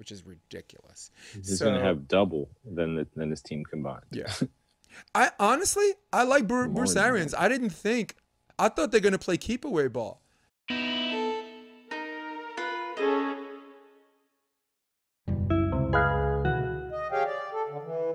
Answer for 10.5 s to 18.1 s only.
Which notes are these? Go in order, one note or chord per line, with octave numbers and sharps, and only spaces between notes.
B3 D#4 E4
A4
D#4 A#4
F4 B4
C#4 G#4 A4 D#5
F#1 E2 B2 G3
C2 F#2 E4
C#2 C3
G#4 B4 D#5 F5
B2 D3 E3 F#4
D#5
G4 G#4 C#5 F5 G5
D5
A4
D3
E3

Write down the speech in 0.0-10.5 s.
which is ridiculous. He's So- going to have double than the, than his team combined. Yeah. I honestly, I like Bru- Bruce Arians. I didn't think, I thought they're going to play keep away ball